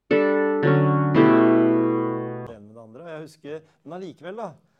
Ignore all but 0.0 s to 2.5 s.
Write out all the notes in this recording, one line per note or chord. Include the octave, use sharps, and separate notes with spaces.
G3 D4 A4
D3 F#3 C#4
B2 A3 E4 G4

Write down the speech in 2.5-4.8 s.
det ene med det andre. Og jeg husker, Men allikevel, da.